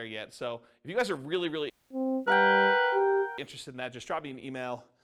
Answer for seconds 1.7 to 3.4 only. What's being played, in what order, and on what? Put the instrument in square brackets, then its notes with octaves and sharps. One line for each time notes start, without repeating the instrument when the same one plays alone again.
[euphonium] C4
[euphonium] G3 [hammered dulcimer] A#4 F#5 G5 [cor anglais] B4
[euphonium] G4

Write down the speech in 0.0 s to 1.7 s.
yet. So if you guys are really, really